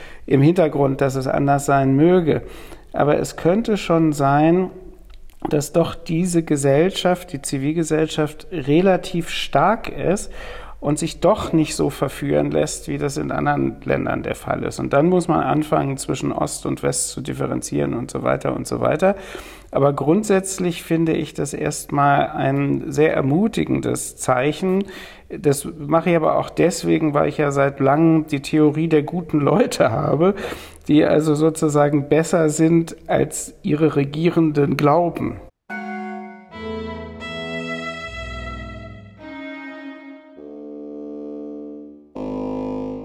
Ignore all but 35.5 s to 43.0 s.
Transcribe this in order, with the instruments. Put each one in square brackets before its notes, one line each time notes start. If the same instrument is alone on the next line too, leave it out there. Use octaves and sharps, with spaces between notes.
[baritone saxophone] F#3 [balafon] G#3 [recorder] F5 [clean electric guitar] F#5
[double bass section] E2 A3 [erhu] E4
[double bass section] E2 [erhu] E5
[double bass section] B1 G#2
[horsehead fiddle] C#4 E4 [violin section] D#4
[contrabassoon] D2
G#1